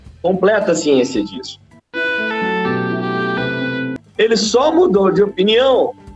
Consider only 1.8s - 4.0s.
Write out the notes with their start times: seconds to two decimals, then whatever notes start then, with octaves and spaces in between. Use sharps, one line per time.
1.94 E4 B4
2.18 A3
2.31 A4
2.42 F#3
2.65 B2 G4
2.90 E4
3.01 G4
3.13 A3
3.37 C3 B4
3.61 C4